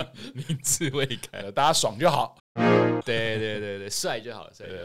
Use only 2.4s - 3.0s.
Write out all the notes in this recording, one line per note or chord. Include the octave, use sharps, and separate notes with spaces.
A#2 F3 A#3 D#4 G#4